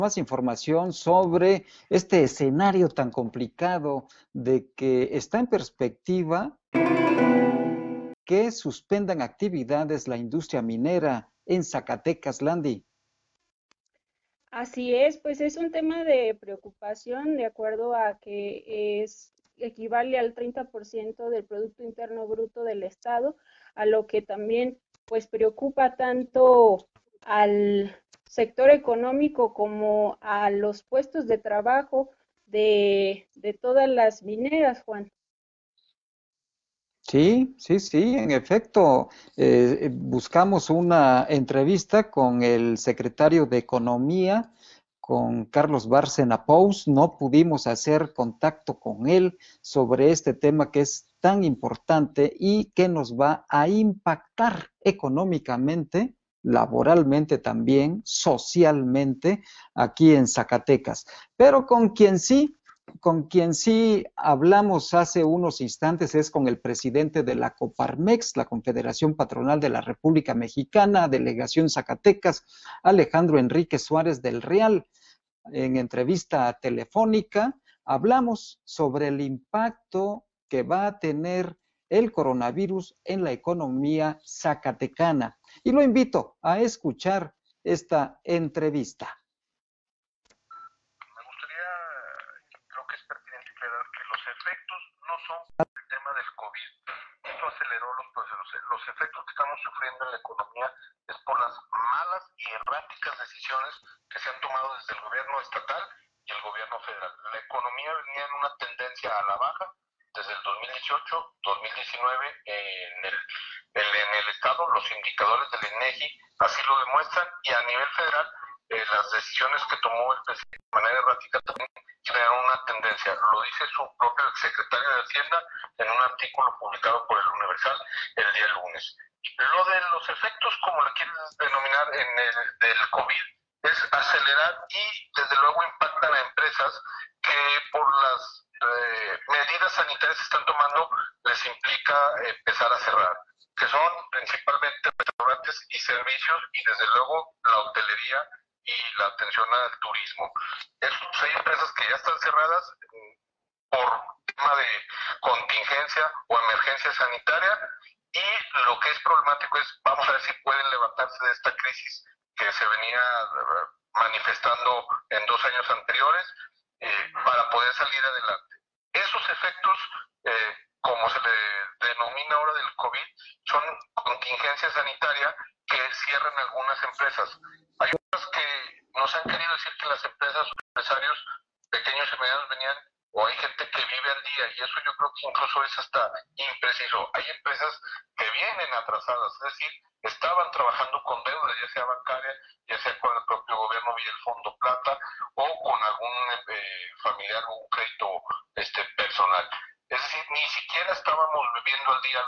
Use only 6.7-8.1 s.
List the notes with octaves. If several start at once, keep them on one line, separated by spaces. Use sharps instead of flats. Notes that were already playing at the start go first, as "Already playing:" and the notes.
C3 E3 E4
F4
E4
D4
C3 E3 B3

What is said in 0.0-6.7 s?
más información sobre este escenario tan complicado de que está en perspectiva